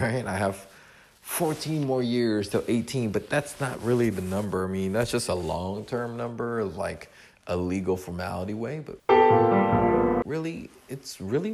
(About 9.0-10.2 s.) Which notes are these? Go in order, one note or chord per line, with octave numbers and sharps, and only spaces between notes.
B3 G4 A4
A#2
G3
A#1
B3